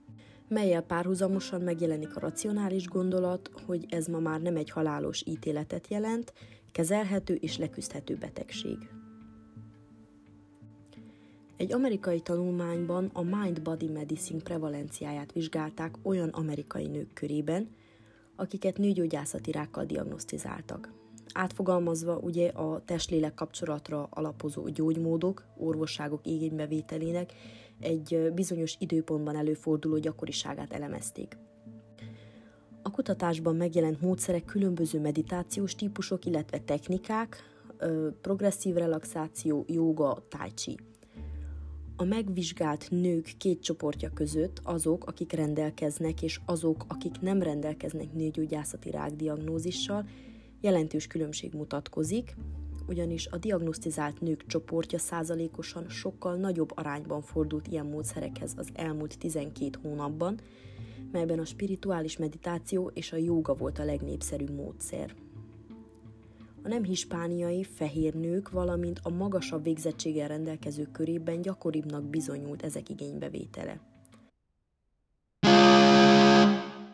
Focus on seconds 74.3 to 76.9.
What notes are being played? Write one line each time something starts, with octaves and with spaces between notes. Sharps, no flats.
G#3 F4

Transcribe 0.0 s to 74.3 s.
melyel párhuzamosan megjelenik a racionális gondolat, hogy ez ma már nem egy halálos ítéletet jelent, kezelhető és leküzdhető betegség. Egy amerikai tanulmányban a mind-body medicine prevalenciáját vizsgálták olyan amerikai nők körében, akiket nőgyógyászati rákkal diagnosztizáltak. Átfogalmazva ugye a testlélek kapcsolatra alapozó gyógymódok, orvosságok igénybevételének egy bizonyos időpontban előforduló gyakoriságát elemezték. A kutatásban megjelent módszerek különböző meditációs típusok, illetve technikák, progresszív relaxáció, joga, tai chi. A megvizsgált nők két csoportja között azok, akik rendelkeznek, és azok, akik nem rendelkeznek nőgyógyászati rákdiagnózissal, jelentős különbség mutatkozik, ugyanis a diagnosztizált nők csoportja százalékosan sokkal nagyobb arányban fordult ilyen módszerekhez az elmúlt 12 hónapban, melyben a spirituális meditáció és a jóga volt a legnépszerűbb módszer. A nem hispániai fehér nők, valamint a magasabb végzettséggel rendelkezők körében gyakoribbnak bizonyult ezek igénybevétele.